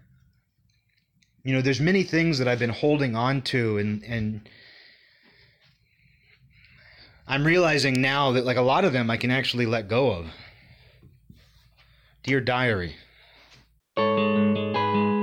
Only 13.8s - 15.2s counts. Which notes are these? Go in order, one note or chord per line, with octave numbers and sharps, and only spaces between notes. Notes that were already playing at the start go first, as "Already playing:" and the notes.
G#2 A4 C#5
G#3
G#2
G#3
G#2 G#4 B4
G#3